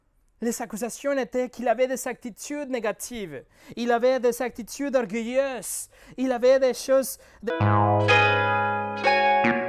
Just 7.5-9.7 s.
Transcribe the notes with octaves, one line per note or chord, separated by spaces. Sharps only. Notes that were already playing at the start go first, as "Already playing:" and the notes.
Already playing: E4 B4
G#2
C#4 G#4 B4 D#5
F#4 C#5 G#5
A#2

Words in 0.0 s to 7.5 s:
Les accusations étaient qu'il avait des attitudes négatives, il avait des attitudes orgueilleuses, il avait des choses,